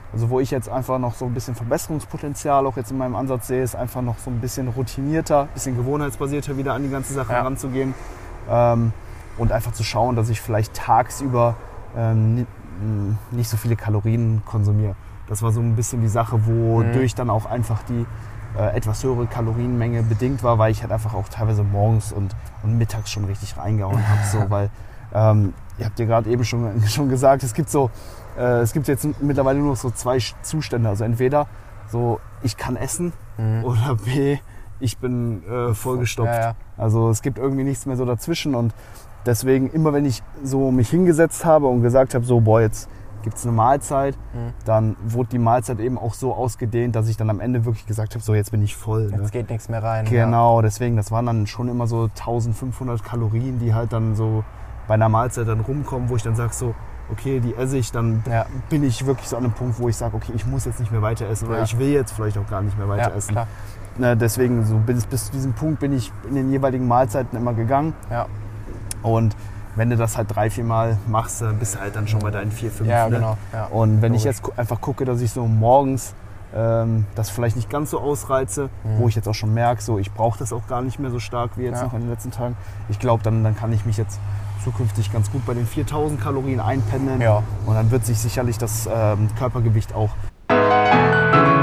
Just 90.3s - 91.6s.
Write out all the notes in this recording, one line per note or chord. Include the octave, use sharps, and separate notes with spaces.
G#2 G#3 B3 E5
F#5
F#5
E2 B2 A3 G#5
F#6
D2 C#3 E3 E6
C#6